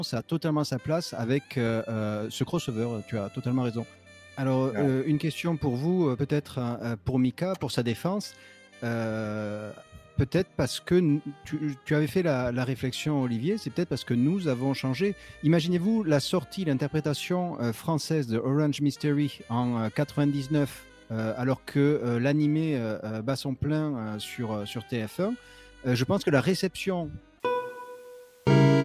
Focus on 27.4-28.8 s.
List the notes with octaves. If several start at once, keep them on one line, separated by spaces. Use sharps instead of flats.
B4
C#3 G3 E4 A#4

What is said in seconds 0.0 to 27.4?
Ça a totalement sa place avec ce crossover. Tu as totalement raison. Alors Ouais. euh, une question pour vous, euh, peut-être euh, pour Mika, pour sa défense. Euh, peut-être parce que tu, tu avais fait la, la réflexion, Olivier, c'est peut-être parce que nous avons changé. Imaginez-vous la sortie, l'interprétation française de Orange Mystery en euh, 99, euh, alors que l'animé bat son plein sur, sur TF1. Euh, je pense que la réception